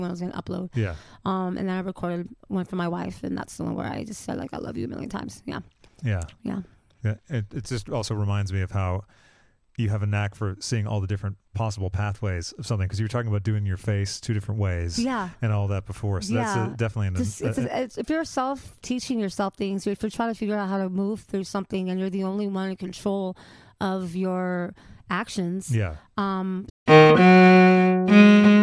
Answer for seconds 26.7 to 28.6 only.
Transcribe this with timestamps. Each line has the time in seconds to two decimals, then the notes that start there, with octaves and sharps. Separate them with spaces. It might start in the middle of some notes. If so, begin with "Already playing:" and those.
26.88 D#3
27.19 F#3
28.09 G#3